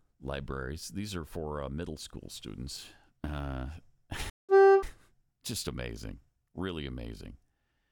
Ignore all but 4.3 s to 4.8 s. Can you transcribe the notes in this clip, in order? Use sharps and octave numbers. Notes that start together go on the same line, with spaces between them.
G4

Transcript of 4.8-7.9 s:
just amazing, really amazing.